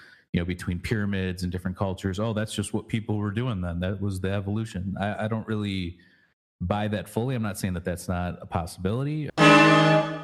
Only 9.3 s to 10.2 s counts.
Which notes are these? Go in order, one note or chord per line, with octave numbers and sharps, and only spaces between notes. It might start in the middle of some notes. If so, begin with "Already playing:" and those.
D#3 G#3 D4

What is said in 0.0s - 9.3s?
you know between pyramids and different cultures. Oh that's just what people were doing then. That was the evolution. I, I don't really buy that fully. I'm not saying that that's not a possibility.